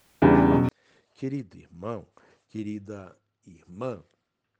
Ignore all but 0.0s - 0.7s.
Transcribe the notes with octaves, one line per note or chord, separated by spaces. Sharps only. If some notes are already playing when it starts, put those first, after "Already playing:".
E2 C#3 E3 G3 D4
B2 F#3